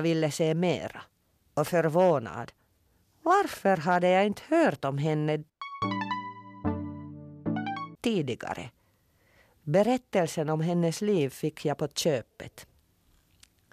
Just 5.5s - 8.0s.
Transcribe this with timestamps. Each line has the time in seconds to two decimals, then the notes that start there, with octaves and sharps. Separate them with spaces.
5.61 C#6
5.82 A2 G3 D4 C#6
5.91 B5
6.01 A5
6.11 B5
6.64 F#2 D3 A3 D4
7.46 A2 E3 A3 D4
7.56 F#5
7.66 G5
7.76 C#6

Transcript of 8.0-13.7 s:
tidigare? Berättelsen om hennes liv fick jag på köpet.